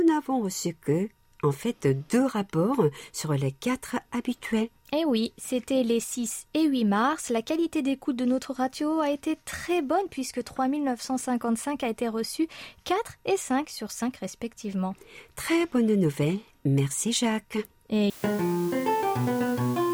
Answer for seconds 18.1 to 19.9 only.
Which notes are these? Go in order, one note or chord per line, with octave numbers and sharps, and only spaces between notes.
G#3
F3
C4
A4
G4
B2
B3
B3
B2
F4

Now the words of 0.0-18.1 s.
n'avons reçu que, en fait, deux rapports sur les quatre habituels. Eh oui, c'était les 6 et 8 mars. La qualité d'écoute de notre radio a été très bonne puisque 3955 a été reçu 4 et 5 sur 5 respectivement. Très bonne nouvelle. Merci Jacques. Et